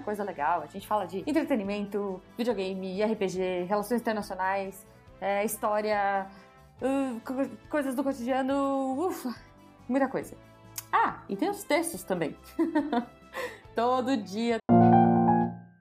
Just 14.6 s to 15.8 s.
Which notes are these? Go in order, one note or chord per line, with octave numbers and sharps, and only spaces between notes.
A#2 F3 F5
F#5
G5
G5
G5
G#5